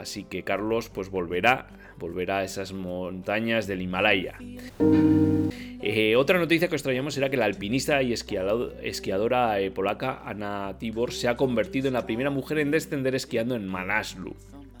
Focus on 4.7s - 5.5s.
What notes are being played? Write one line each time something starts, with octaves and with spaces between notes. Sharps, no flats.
G2 D#3 C4 D#4 A#4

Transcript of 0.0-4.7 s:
Así que Carlos pues volverá, volverá a esas montañas del Himalaya.